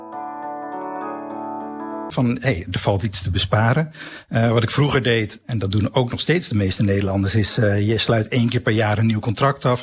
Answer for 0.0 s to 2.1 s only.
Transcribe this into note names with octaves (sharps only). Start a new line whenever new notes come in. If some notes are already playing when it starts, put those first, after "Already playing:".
Already playing: A2 B3 E4
D3 D4
D3 D4
E4
F#3
F#4
F#4
A2 G#4
A2 A4
A2 D4
E4
E3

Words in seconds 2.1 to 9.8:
Van, hé, hey, er valt iets te besparen. Uh, wat ik vroeger deed, en dat doen ook nog steeds de meeste Nederlanders, is uh, je sluit één keer per jaar een nieuw contract af.